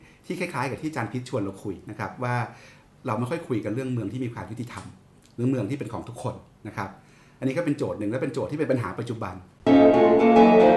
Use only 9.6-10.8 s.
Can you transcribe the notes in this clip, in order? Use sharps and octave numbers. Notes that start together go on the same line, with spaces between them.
G#2 F3 C#4 D#4 A4 E5
G#3 A3 F4 F#4
A#3 A4 B4
E3 F#3 D#4 E5 G#5
D2 F3 A#3 D#4 C5